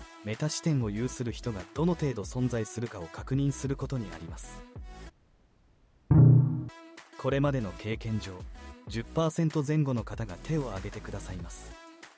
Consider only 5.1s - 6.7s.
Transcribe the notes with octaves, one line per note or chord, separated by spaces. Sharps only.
B2 D3 D#3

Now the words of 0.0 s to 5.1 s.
メタ視点を有する人がどの程度存在するかを確認することにあります。